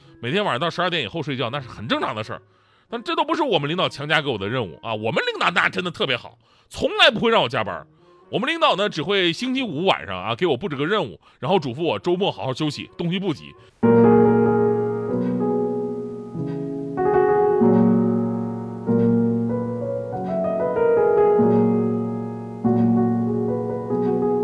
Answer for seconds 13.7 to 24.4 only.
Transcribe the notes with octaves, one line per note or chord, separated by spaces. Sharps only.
A#2 F#3 A#4
G#4
A#4
G#4
B2 F#3 B4
G#4
C#3 E3
F#4
G#4
F#4
G#4
A#2 F#3
A#2 F#3 A#4
B4
C#5
C#3 F#3 F#5
E5
D#5
B4
A#4
G#4
G#4
A#2 F#3
A#2 F#3 F#4
F#4
G#4
B4
B4
B2 F#3 G#4
F#4
G#4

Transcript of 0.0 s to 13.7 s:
每天晚上到十二点以后睡觉，那是很正常的事儿。但这都不是我们领导强加给我的任务啊，我们领导那真的特别好，从来不会让我加班。我们领导呢，只会星期五晚上啊给我布置个任务，然后嘱咐我周末好好休息，东西不急，